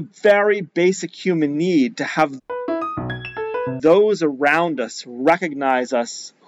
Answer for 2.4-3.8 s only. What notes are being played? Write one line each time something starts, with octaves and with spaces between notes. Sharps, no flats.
B4
E4
D#6
B1
G#6
E7
A4
B4
C3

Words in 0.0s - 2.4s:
very basic human need to have